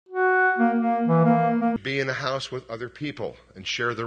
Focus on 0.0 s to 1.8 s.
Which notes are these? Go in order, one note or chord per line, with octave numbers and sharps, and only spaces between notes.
F#4
A#3
A#3
E3
A#3
A#3